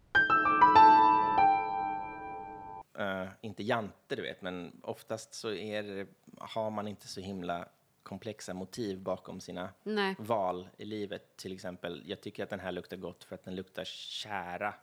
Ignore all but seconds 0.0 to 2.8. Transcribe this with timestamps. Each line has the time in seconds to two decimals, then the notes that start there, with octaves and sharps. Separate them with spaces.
0.15 G6
0.30 E6
0.45 D6
0.61 B5
0.76 A5
1.38 G5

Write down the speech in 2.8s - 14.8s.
eh, inte jante, du vet, men oftast så är har man inte så himla komplexa motiv bakom sina Nej. val i livet. Till exempel, jag tycker att den här luktar gott för att den luktar kära.